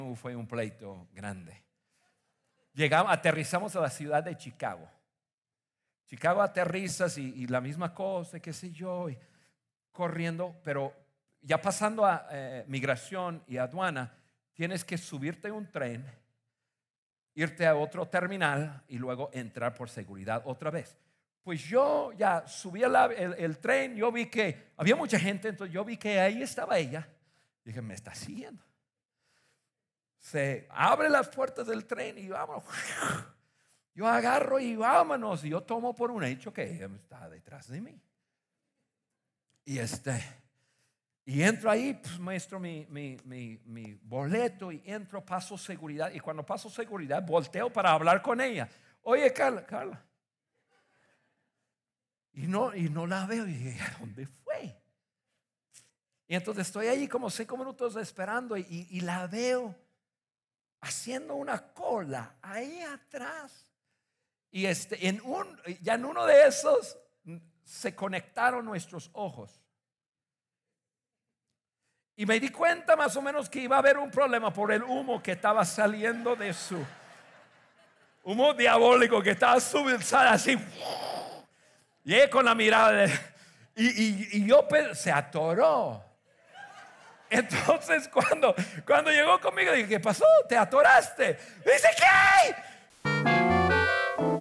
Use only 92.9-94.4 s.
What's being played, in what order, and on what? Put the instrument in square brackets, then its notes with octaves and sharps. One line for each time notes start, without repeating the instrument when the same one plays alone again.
[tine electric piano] D3 G#3 B4 [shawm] A#4
[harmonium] F3 F#4 [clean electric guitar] A#3 F5 [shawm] G#5
[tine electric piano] F2 [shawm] D5
[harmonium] C#4 A4 C#5 [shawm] G4 [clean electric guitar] B4
[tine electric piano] C5 F5 C#6 [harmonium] C#5 E5
[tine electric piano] E3 D4 [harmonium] C4 D#4 A4 [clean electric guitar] E5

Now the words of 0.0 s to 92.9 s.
fue un pleito grande. Llegamos, aterrizamos a la ciudad de Chicago. Chicago aterrizas y, la misma cosa, qué sé yo, corriendo, pero ya pasando a eh, migración y aduana, tienes que subirte a un tren, irte a otro terminal y luego entrar por seguridad otra vez. Pues yo ya subí el, tren, yo vi que había mucha gente, entonces yo vi que ahí estaba ella. Dije, me está siguiendo. Se abre las puertas del tren y vamos. Yo agarro y vámonos. Y yo tomo por un hecho que ella está detrás de mí. Y este, y entro ahí, pues muestro mi, mi, mi, boleto y entro, paso seguridad. Y cuando paso seguridad, volteo para hablar con ella. Oye, Carla, Carla. Y no, y no la veo. Y dije, ¿a dónde fue? Y entonces estoy ahí como cinco minutos esperando y, y la veo haciendo una cola ahí atrás. Y este, en un, ya en uno de esos se conectaron nuestros ojos. Y me di cuenta más o menos que iba a haber un problema por el humo que estaba saliendo de su humo diabólico que estaba subiendo así. Llegué con la mirada y, y, yo se atoró. Entonces cuando, cuando llegó conmigo dije, ¿qué pasó? ¿Te atoraste? Dice, ¿qué?